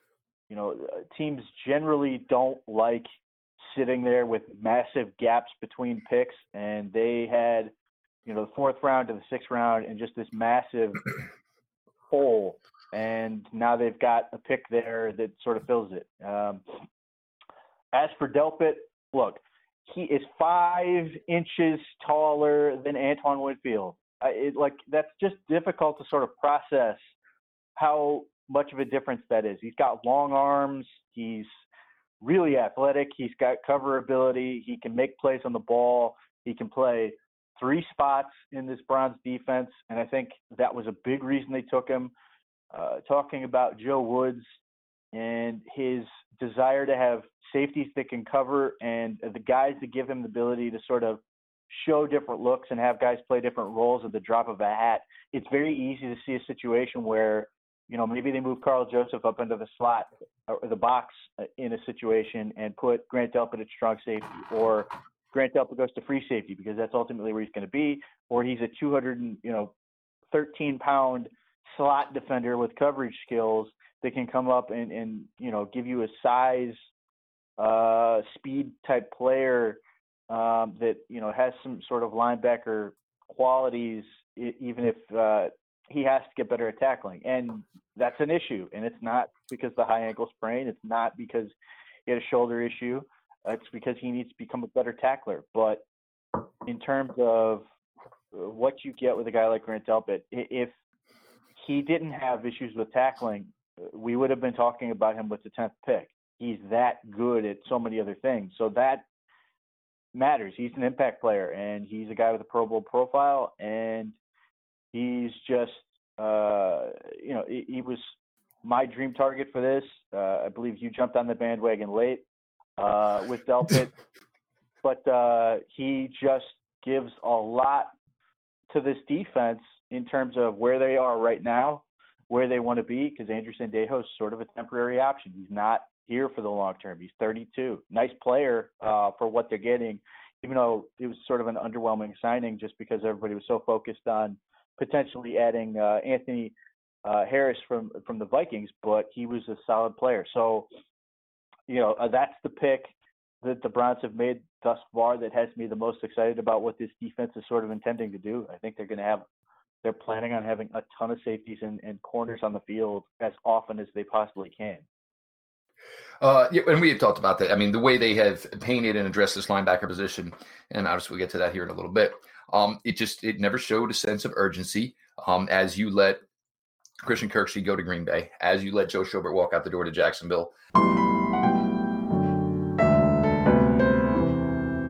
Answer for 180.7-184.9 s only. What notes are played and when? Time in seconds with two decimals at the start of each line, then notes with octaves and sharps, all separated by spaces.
180.74 B1 A2 E3 G3 B3 C6
180.97 B5
181.33 F#5
181.42 B1 A2 G3 B3 G5
182.10 F#2 D3 F#3 A3
182.78 E1 D2 D3 E5
183.23 A4
183.46 D2 C3 G3 B3 B4
183.79 C5
184.14 E2 C3 E3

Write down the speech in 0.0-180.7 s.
you know, teams generally don't like sitting there with massive gaps between picks, and they had, you know, the fourth round to the sixth round, and just this massive hole, and now they've got a pick there that sort of fills it. Um, as for Delpit, look, he is five inches taller than Antoine Winfield. I, it, like that's just difficult to sort of process how much of a difference that is. He's got long arms. He's really athletic. He's got cover ability. He can make plays on the ball. He can play three spots in this Browns defense, and I think that was a big reason they took him. Uh, talking about Joe Woods and his desire to have safeties that can cover and the guys that give him the ability to sort of show different looks and have guys play different roles at the drop of a hat. It's very easy to see a situation where, you know, maybe they move Karl Joseph up into the slot or the box uh, in a situation and put Grant Delpit at strong safety, or Grant Delpit goes to free safety because that's ultimately where he's going to be, or he's a 200 and you know 13 pound slot defender with coverage skills that can come up and and you know give you a size uh speed type player um that you know has some sort of linebacker qualities even if uh he has to get better at tackling. And that's an issue and it's not because the high ankle sprain it's not because he had a shoulder issue it's because he needs to become a better tackler. But in terms of what you get with a guy like Grant Delpit, if he didn't have issues with tackling, we would have been talking about him with the tenth pick. He's that good at so many other things. So that matters. He's an impact player, and he's a guy with a Pro Bowl profile, and he's just, uh, you know, he, he was my dream target for this. Uh, I believe you jumped on the bandwagon late uh, with Delpit, but uh, he just gives a lot to this defense in terms of where they are right now, where they want to be, because Andrew Sendejo is sort of a temporary option. He's not here for the long term. He's 32. Nice player uh, for what they're getting, even though it was sort of an underwhelming signing just because everybody was so focused on potentially adding uh, Anthony uh, Harris from from the Vikings. But he was a solid player. So, you know, uh, that's the pick that the Browns have made thus far that has me the most excited about what this defense is sort of intending to do. I think they're going to have they're planning on having a ton of safeties and, and corners on the field as often as they possibly can. Uh, yeah, and we have talked about that. I mean, the way they have painted and addressed this linebacker position, and obviously we'll get to that here in a little bit. Um, it just it never showed a sense of urgency um, as you let Christian Kirksey go to Green Bay, as you let Joe Schobert walk out the door to Jacksonville.